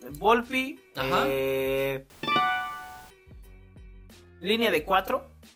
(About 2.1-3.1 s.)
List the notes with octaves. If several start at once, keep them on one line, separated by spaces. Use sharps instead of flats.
F#5 A5 B5 D6